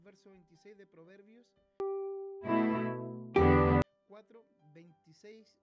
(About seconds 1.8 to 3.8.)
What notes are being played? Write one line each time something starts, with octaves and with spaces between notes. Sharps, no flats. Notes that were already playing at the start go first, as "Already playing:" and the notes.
Already playing: G4
B2 A3 E4
E2 D3 B3 D4 G4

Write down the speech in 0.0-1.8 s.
verso 26 de Proverbios